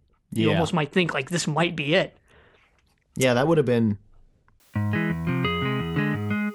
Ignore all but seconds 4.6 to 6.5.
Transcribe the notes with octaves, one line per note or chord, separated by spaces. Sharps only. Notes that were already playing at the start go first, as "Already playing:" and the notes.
G#2
E3 G#3
E2
C3 F3
F2 G#4
C3 G#3
E2
D3 G#3
G#2
G#3